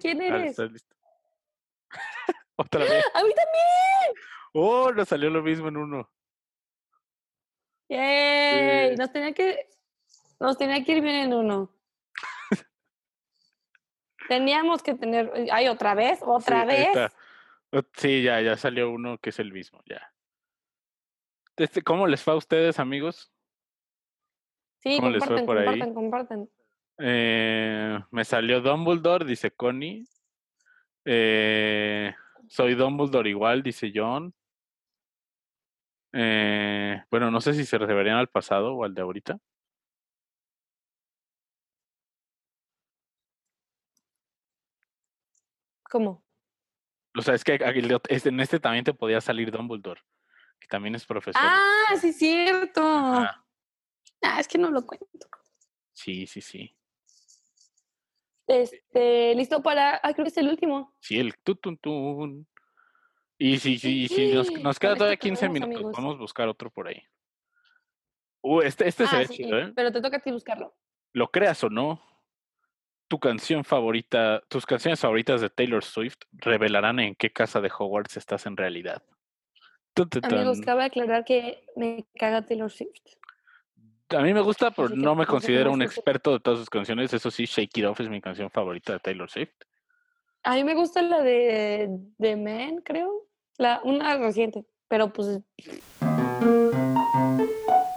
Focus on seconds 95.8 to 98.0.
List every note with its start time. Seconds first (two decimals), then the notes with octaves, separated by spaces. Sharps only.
96.02 D#2
96.18 B2
96.41 A#3
96.72 C3
96.96 A#5
97.14 C3
97.39 A4
97.68 F#5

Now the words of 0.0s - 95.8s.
¿Quién Ah, eres? ¿estás listo? Otra vez. ¡A mí también! Oh, nos salió lo mismo en uno. ¡Yay! Sí. Nos tenía que. Nos tenía que ir bien en uno. Teníamos que tener. Ay, otra vez, otra Sí, vez. Sí, ya, ya salió uno que es el mismo, ya. Este, ¿Cómo les fue a ustedes, amigos? Sí, ¿Cómo les fue comparten, por ahí? comparten, comparten. Eh, me salió Dumbledore, dice Connie. Eh, soy Dumbledore igual, dice John. Eh, bueno, no sé si se referían al pasado o al de ahorita. ¿Cómo? O sea, es que de- este- en este también te podía salir Dumbledore, que también es profesor. Ah, sí, cierto. Ajá. Ah, es que no lo cuento. Sí, sí, sí. Este, listo para. Ah, creo que es el último. Sí, el tutuntun. Y si, si, si nos, Sí, nos queda todavía esto 15 terminamos, minutos, amigos. podemos buscar otro por ahí. Uh, este, este se Ah, ve sí, chido, ¿eh? pero te toca a ti buscarlo. Lo creas o no, tu canción favorita, tus canciones favoritas de Taylor Swift revelarán en qué casa de Hogwarts estás en realidad. Tun, tun, Amigos, tun. cabe aclarar que me caga Taylor Swift. A mí me gusta, pero Así no me considero un experto de todas sus canciones. Eso sí, Shake It Off es mi canción favorita de Taylor Swift. A mí me gusta la de The Man, creo. La, una reciente. Pero pues